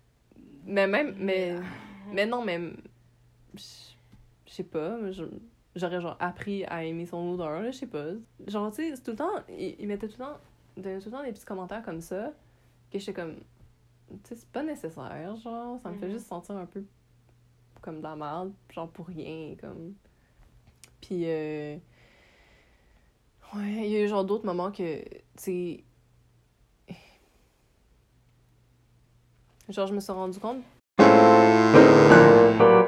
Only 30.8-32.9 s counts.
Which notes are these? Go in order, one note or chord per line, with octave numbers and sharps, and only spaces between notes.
A2 G#3 C4 C#4 F4 A4 B4
E2 D3 A#3 C4 D#4 A#4 D#5
B1 A#2 F3 F#6
A#2 F#3 G4 B4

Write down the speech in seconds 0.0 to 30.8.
Mais même. Mais. Mais non, mais. Je sais pas. J'aurais genre appris à aimer son odeur, là, je sais pas. Genre, tu sais, tout le temps. Il, il mettait tout le temps. donnait tout le temps des petits commentaires comme ça. Que j'étais comme. Tu sais, c'est pas nécessaire, genre. Ça me fait Mhm. juste sentir un peu comme de la merde, genre pour rien, comme. Puis, euh. Ouais, il y a eu genre d'autres moments que, tu sais. Genre, je me suis rendu compte